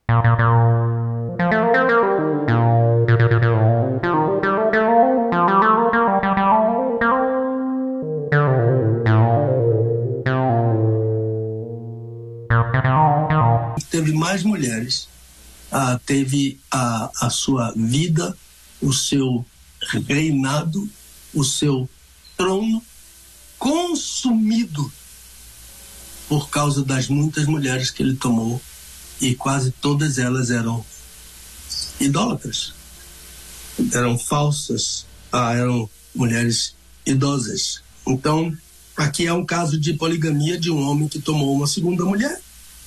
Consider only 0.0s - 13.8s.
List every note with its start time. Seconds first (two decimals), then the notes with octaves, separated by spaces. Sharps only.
0.09 A#2
0.24 A#2
0.39 A#2
1.29 F3
1.39 F3
1.51 A3
1.63 A#3
1.74 C4
1.89 A#3
2.03 G3
2.19 D#3
2.33 D3
2.48 A#2
3.08 A#2
3.19 A#2
3.31 A#2
3.42 A#2
3.53 A2
3.68 A#2
3.82 C3
4.03 F3
4.13 D#3
4.28 G3
4.43 G3
4.58 A3
4.73 A3
4.88 A#3
5.03 C4
5.17 A#3
5.32 F3
5.48 G3
5.62 A3
5.77 A#3
5.93 A#3
6.08 G3
6.23 G3
6.37 G3
6.52 A3
6.68 A#3
6.78 C4
6.90 A#3
7.01 A#3
7.12 C4
8.02 D#3
8.17 D3
8.32 D3
8.47 C3
8.59 A#2
8.69 C3
8.81 A2
8.92 A#2
9.06 A2
9.22 A#2
9.36 D3
9.48 C3
9.59 A#2
9.71 A2
9.82 A#2
10.05 C3
10.26 C3
10.49 A#2
10.71 A2
11.62 A#2
12.50 A#2
12.74 C3
12.84 C3
12.96 D#3
13.07 D3
13.18 D#3
13.30 D#3
13.41 A#2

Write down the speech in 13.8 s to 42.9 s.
que teve mais mulheres, ah, teve a, a sua vida, o seu reinado, o seu trono consumido por causa das muitas mulheres que ele tomou e quase todas elas eram idólatras, eram falsas, ah, eram mulheres idosas. Então, aqui é um caso de poligamia de um homem que tomou uma segunda mulher.